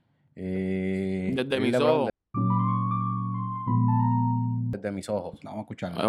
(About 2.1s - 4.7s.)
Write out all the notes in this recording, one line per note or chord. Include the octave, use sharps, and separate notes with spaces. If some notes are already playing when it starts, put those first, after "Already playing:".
A#2 F#3 A#3 C#4 D6
B5
C6
C#6
D6
C#6
C6
C6
A#2 F3 G#3 B3 B5
A5
A#5